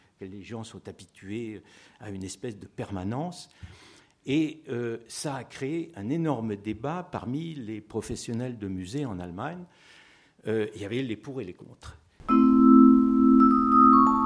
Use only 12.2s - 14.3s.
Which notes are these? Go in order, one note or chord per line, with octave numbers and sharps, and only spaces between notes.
A3 C4 E4 E6
E6
D#6
D#6
C#6
A5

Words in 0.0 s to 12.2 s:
les gens sont habitués à une espèce de permanence. Et euh, ça a créé un énorme débat parmi les professionnels de musées en Allemagne. Euh, il y avait les pour et les contre.